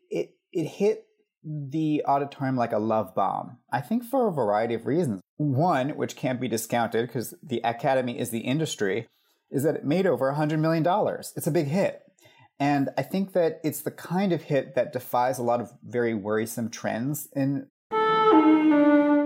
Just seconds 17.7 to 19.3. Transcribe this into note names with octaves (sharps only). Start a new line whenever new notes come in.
A4
D#4
D4